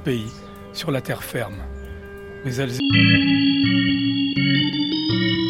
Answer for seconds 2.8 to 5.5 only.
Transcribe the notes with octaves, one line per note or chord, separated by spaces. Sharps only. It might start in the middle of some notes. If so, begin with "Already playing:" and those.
Already playing: C#4
A2 E3 G3
A#2 F#3
C#3 F#3 C#4
D4
D4
D#4
A#2 F#3 E4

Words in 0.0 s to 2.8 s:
pays, sur la terre ferme. Mais elles